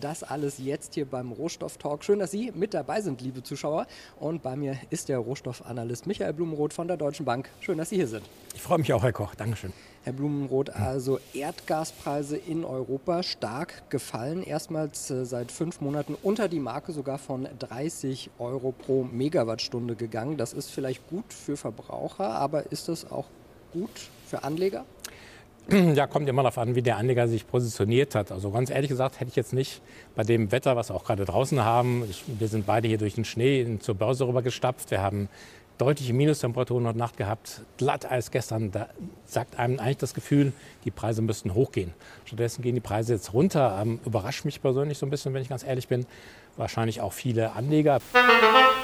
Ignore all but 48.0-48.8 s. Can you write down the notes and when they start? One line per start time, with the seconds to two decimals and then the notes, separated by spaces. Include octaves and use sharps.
48.15 B3
48.28 A#3
48.42 A3
48.54 C4